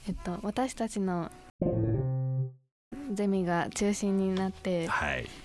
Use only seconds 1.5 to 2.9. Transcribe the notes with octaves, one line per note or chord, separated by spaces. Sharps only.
F3
A2
A2
C3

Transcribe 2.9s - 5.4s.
ゼミが中心になってはい。